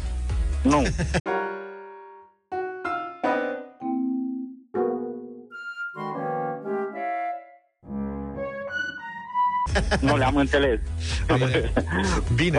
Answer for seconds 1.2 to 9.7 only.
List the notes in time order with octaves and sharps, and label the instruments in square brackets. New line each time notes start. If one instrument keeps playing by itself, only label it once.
[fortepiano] G3 F4 A#4 C#5 F#5
F#4
F4 F5 E6
B3 C4 D4 B4 D#5
[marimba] A#3 C4 E4 G5
[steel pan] A#3 B3 F#4 G#4
[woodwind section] F6
D3 D#3 G#3 F#4 B5 C6
B2 D#3 F3 A#3 C#4
D#3 G#3 A3 C#4 G4
E4 C#5 D5 E5 F5
[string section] C#2
C#5
F#6
A#5
B5